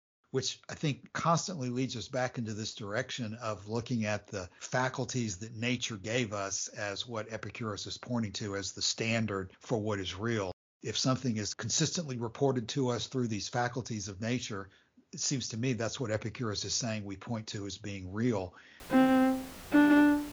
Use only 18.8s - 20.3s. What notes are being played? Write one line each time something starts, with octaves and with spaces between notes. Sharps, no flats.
C4
D4